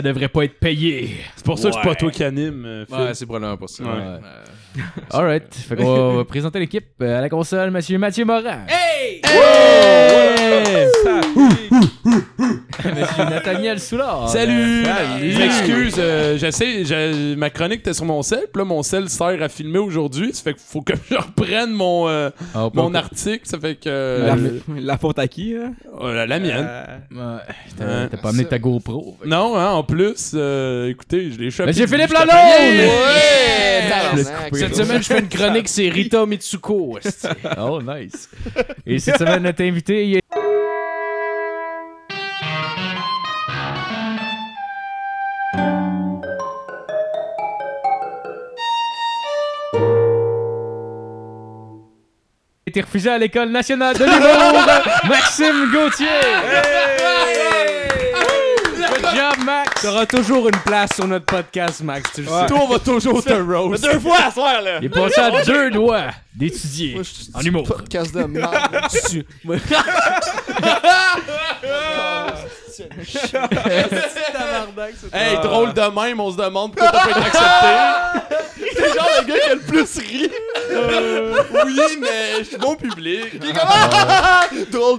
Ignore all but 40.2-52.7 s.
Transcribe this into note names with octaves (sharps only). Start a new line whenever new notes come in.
E4 G#4 F5
G4
D#3
A#4
F#3
C6
D#5
C#2
F#4
A3
A5
G5
F#2 D4
C#5
C6
C5
D#5
E5
G#5
C#5
G5
B4
B4
A#5
A#5
D5
A2 G4 A#4 D5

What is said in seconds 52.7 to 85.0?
été refusé à l'École nationale de l'humour, Maxime Gauthier. Good job, Max. T'auras toujours une place sur notre podcast, Max, tu le sais. Toi, on va toujours te roast. Deux fois à soir, là! Il est passé à deux doigts d'étudier en humour. Podcast de merde. Hey, drôle de même, on se demande pourquoi t'as pas été accepté. C'est genre le gars qui a le plus ri. oui, mais je suis bon public. Drôle